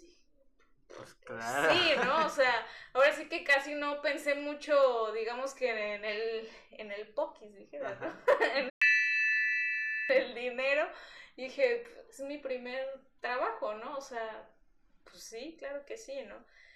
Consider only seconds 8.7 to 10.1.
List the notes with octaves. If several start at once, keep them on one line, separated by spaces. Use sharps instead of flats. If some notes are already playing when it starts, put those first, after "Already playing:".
A6 B6 D7 E7